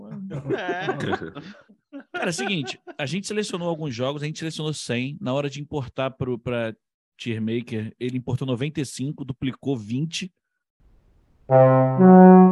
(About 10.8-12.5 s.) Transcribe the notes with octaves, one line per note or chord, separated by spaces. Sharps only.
C3
F#3